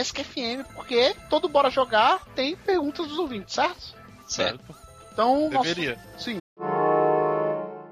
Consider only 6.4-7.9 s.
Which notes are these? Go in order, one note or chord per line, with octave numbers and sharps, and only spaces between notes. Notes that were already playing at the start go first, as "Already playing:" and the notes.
D#3 F#3 G#3 F4 F#4 A4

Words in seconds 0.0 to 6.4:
ESC-FM, porque todo Bora Jogar tem perguntas dos ouvintes, certo? Certo? Então, nosso- Deveria. sim,